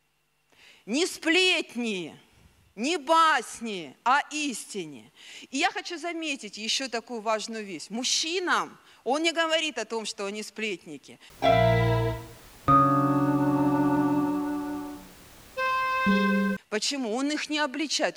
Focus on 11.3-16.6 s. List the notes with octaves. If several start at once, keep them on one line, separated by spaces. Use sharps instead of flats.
A#1 E4 A#4 E5 F5 G5
C#3 F#3 D4 D#6
C5
G3 G#4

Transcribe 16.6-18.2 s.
Почему? Он их не обличает.